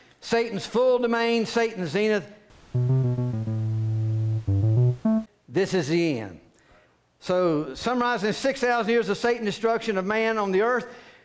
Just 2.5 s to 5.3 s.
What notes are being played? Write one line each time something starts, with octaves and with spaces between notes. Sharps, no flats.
B2
C3
B2
B2
A2
A2
G2
A2
B2
A3